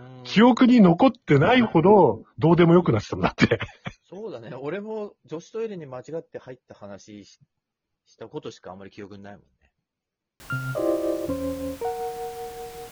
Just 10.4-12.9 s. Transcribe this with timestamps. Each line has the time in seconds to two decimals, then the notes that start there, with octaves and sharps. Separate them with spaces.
10.50 C3 F6
10.75 E4 F4 G4 C5 D5 D#5
11.28 E2 C#4 C5
11.81 A#4 F#5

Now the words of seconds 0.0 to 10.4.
記憶に残ってないほど、どうでもよくなってたもんだって。そうだね。俺も女子トイレに間違って入った話ししたことしかあんまり記憶にないもんね。